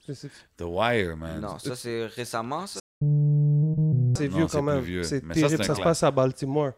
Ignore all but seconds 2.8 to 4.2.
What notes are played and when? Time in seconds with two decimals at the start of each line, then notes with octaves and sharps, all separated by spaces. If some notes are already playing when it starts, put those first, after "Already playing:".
3.01 D3
3.63 D#3
3.77 D#3
3.92 B2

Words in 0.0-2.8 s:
The Wire, man. Non, ça c'est récemment, ça?